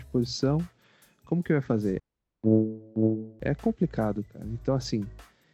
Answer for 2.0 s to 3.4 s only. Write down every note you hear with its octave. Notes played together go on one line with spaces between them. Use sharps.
A2
A2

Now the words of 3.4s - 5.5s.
É complicado, cara. Então, assim,